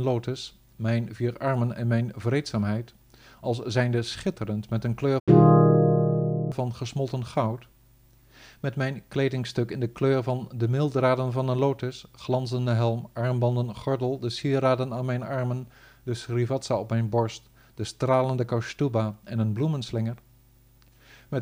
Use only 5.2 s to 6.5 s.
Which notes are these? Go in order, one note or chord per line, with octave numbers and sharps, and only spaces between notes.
B2 D#3 G3 F4 G#4